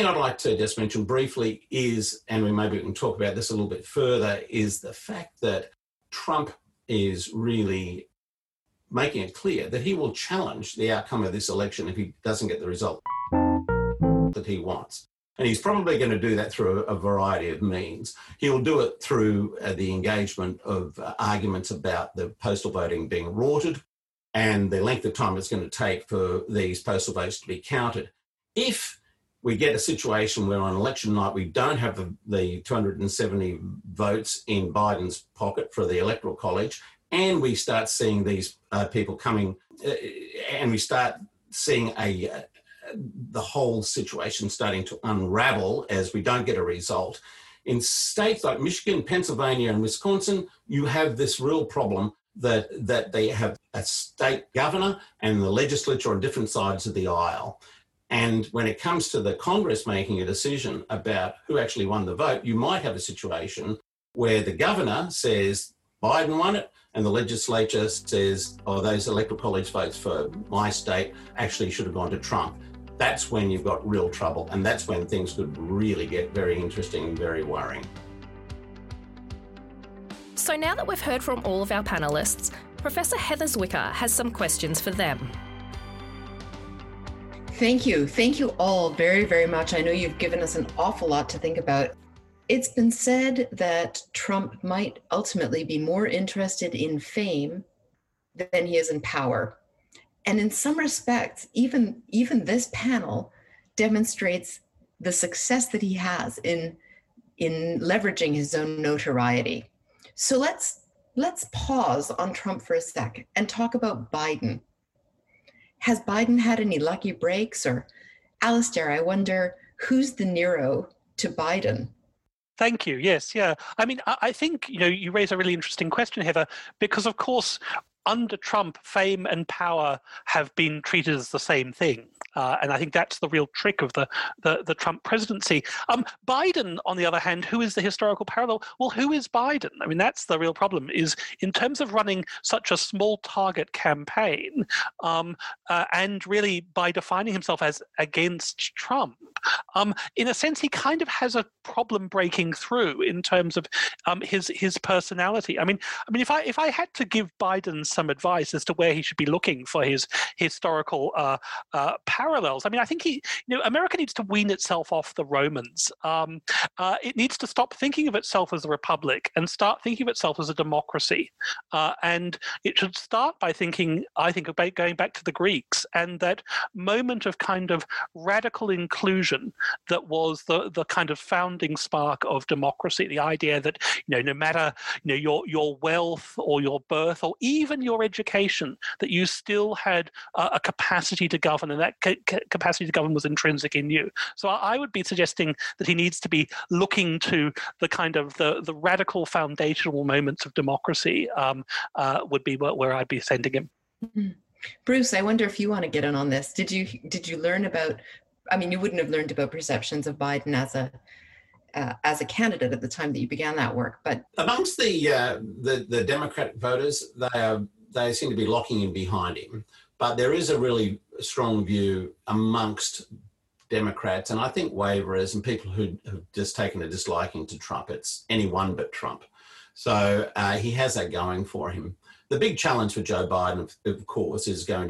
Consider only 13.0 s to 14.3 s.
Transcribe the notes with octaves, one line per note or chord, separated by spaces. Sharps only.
B5 C#6
F2 C4 D#4 A5
A#1 A#4
G#1 E3 C4 A4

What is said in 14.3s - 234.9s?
that he wants. And he's probably going to do that through a, variety of means. He'll do it through uh, the engagement of uh, arguments about the postal voting being rorted and the length of time it's going to take for these postal votes to be counted. If we get a situation where on election night we don't have the, the 270 votes in Biden's pocket for the Electoral College, and we start seeing these uh, people coming, uh, and we start seeing a the whole situation starting to unravel as we don't get a result. In states like Michigan, Pennsylvania, and Wisconsin, you have this real problem that that they have a state governor and the legislature on different sides of the aisle. And when it comes to the Congress making a decision about who actually won the vote, you might have a situation where the governor says Biden won it, and the legislature says, oh, those electoral college votes for my state actually should have gone to Trump. That's when you've got real trouble, and that's when things could really get very interesting and very worrying. So now that we've heard from all of our panelists, Professor Heather Zwicker has some questions for them. Thank you. Thank you all very, very much. I know you've given us an awful lot to think about. It's been said that Trump might ultimately be more interested in fame than he is in power. And in some respects, even, even this panel demonstrates the success that he has in, in leveraging his own notoriety. So let's let's pause on Trump for a sec and talk about Biden has Biden had any lucky breaks? Or, Alastair, I wonder who's the Nero to Biden? Thank you. Yes, yeah. I mean, I think you know you raise a really interesting question, Heather, because of course under Trump, fame and power have been treated as the same thing. Uh, and I think that's the real trick of the, the, the Trump presidency. Um, Biden, on the other hand, who is the historical parallel? Well, who is Biden? I mean, that's the real problem. Is in terms of running such a small target campaign, um, uh, and really by defining himself as against Trump, um, in a sense, he kind of has a problem breaking through in terms of um, his his personality. I mean, I mean, if I if I had to give Biden some advice as to where he should be looking for his historical uh, uh, parallels, I mean, I think he, you know, America needs to wean itself off the Romans. Um, uh, it needs to stop thinking of itself as a republic and start thinking of itself as a democracy. Uh, and it should start by thinking, I think, about going back to the Greeks and that moment of kind of radical inclusion that was the the kind of founding spark of democracy. The idea that you know, no matter you know your your wealth or your birth or even your education, that you still had a, capacity to govern, and that ca- capacity to govern was intrinsic in you. So I, I would be suggesting that he needs to be looking to the kind of the the radical foundational moments of democracy. Um, uh, would be where, where I'd be sending him. Mm-hmm. Bruce, I wonder if you want to get in on this. Did you did you learn about I mean, you wouldn't have learned about perceptions of Biden as a uh, as a candidate at the time that you began that work. But amongst the uh, the, the Democratic voters, they are they seem to be locking in behind him. But there is a really strong view amongst Democrats, and I think waverers and people who have just taken a disliking to Trump. It's anyone but Trump. So uh, he has that going for him. The big challenge for Joe Biden, of course, is going